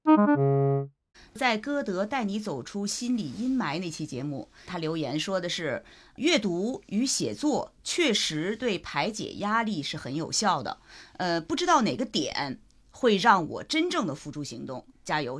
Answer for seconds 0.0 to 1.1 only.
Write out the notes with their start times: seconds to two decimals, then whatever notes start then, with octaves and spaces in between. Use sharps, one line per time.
0.08 D#4
0.17 G#3
0.27 D4
0.36 C#3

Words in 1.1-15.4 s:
在歌德带你走出心理阴霾那期节目，他留言说的是，阅读与写作确实对排解压力是很有效的。呃，不知道哪个点。会让我真正的付诸行动，加油！